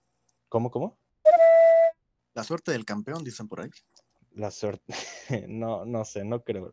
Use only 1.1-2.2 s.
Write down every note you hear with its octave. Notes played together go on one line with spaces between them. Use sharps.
D#5
F5
E5